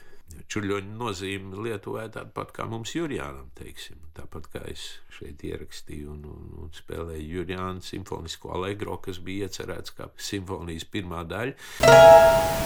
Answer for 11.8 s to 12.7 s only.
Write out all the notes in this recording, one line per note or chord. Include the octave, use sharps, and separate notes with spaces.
A#4 E5 G#5